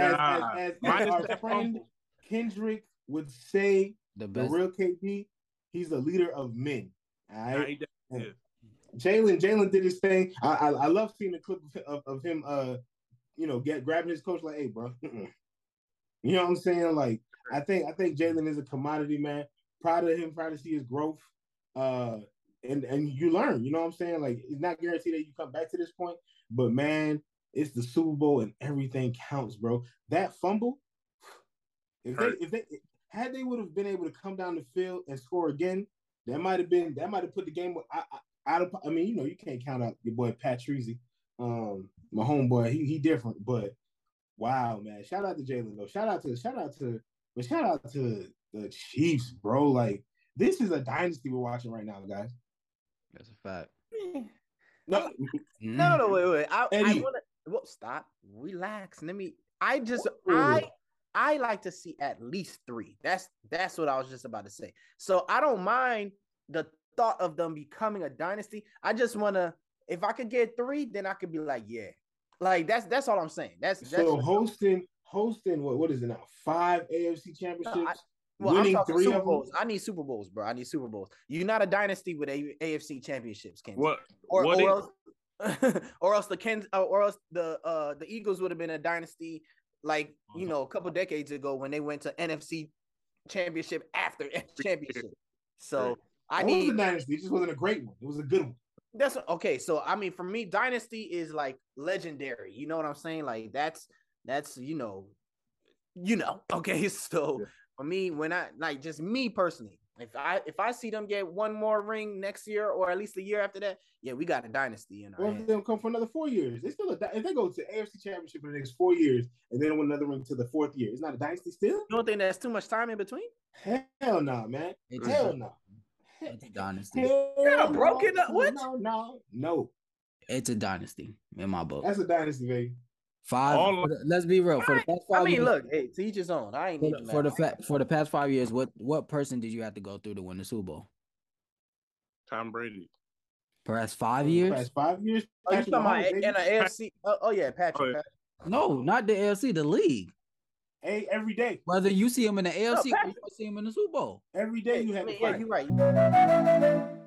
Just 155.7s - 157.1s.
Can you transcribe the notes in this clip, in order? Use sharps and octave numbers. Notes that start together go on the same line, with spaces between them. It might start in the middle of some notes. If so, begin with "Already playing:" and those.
Already playing: B2 F#3 B3
C#5
E5
E3 A3 C#4 E4 F#5
E5
E5
D5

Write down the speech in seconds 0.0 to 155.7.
as, as, as, Minus our friend fumble. Kendrick would say, The the real KD, he's a leader of men. All right. Jalen Jalen did his thing. I, I I love seeing the clip of, of, of him uh you know get grabbing his coach like, hey bro, you know what I'm saying? Like I think I think Jalen is a commodity man. Proud of him, proud to see his growth. Uh and and you learn, you know what I'm saying? Like it's not guaranteed that you come back to this point, but man, it's the Super Bowl and everything counts, bro. That fumble, if they if they had they would have been able to come down the field and score again, that might have been that might have put the game I, I, out of. I mean, you know, you can't count out your boy Pat um, my homeboy. He he different, but wow, man! Shout out to Jalen though. Shout out to shout out to but shout out to the Chiefs, bro. Like this is a dynasty we're watching right now, guys. That's a fact. No, No, no, wait, wait. I, I wanna well, stop. Relax. Let me I just Ooh. I I like to see at least three. That's that's what I was just about to say. So I don't mind the thought of them becoming a dynasty. I just wanna if I could get three, then I could be like, yeah, Like that's that's all I'm saying. That's that's So hosting, hosting, what what is it now? Five AFC championships, I- well, I'm winning three Super of. Bowls. I need Super Bowls, bro. I need Super Bowls. You're not a dynasty with a AFC championships, Ken. What? or, what or is- else, or else the Ken, uh, or else the uh the Eagles would have been a dynasty, like you uh-huh. know, a couple decades ago when they went to NFC championship after championship. So I It was a dynasty. It just wasn't a great one. It was a good one. that's okay. So I mean, for me, dynasty is like legendary. You know what I'm saying? Like that's that's you know, you know. Okay, so Yeah. for me, when I like just me personally, if I if I see them get one more ring next year or at least a year after that, yeah, we got a dynasty in our What if hands. they don't come for another four years? They still a, di- if they go to AFC championship for the next four years and then win another ring to the fourth year. It's not a dynasty still. You don't think that's too much time in between? Hell no, man. It's Hell a, no. it's a dynasty. Hell Yeah, no. broken up- what? No, no, no. It's a dynasty in my book. That's a dynasty, baby. Five. All- for the- let's be real. For the past five I five mean, years, look, hey, to each his own. I ain't for even the, for the fa- for the past five years, what what person did you have to go through to win the Super Bowl? Tom Brady. Past five years? Past five years. Oh, you talking about in baby. an AFC? Oh, oh yeah, Patrick. Oh, yeah. Patrick. No, not the AFC, the league. Hey, every day. Whether you see him in the AFC or Patrick- you see him in the Super Bowl. Every day you I have mean, to yeah, you're right.